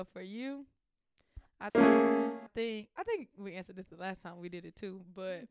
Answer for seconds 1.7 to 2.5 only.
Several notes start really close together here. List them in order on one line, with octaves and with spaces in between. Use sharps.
A#3 C#4 A3 G#4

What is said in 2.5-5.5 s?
think I think we answered this the last time we did it too, I'm but